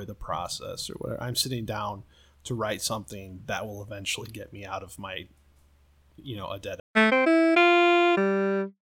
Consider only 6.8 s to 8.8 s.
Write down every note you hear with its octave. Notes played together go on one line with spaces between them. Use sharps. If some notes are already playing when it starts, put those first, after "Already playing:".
A3
C4
E4
F4
G3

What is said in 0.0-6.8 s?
the process or whatever. I'm sitting down to write something that will eventually get me out of my, you know, a dead